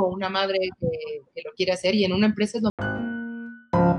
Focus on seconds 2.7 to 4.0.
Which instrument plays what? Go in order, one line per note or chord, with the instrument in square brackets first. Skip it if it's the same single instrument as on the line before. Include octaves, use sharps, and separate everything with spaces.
[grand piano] G#1 C3 F#6
A#3
[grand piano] G#1 C#2 B5 [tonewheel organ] F3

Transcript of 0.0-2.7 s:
o una madre que, lo quiere hacer y en una empresa es lo